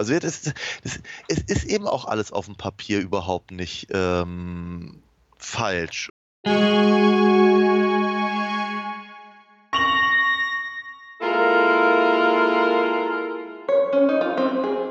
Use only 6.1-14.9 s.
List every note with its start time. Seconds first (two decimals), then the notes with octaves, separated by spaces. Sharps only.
6.46 G#3 F#4 G#5 C#6
9.73 C#6 A#6 F7 F#7
11.21 G#3 A#3 E4 F4 A4 A#4
13.69 C#5
13.93 C#4
14.09 D#4
14.21 F4
14.37 C4
14.64 G#4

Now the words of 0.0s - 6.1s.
Also das, das, es ist eben auch alles auf dem Papier überhaupt nicht ähm, falsch.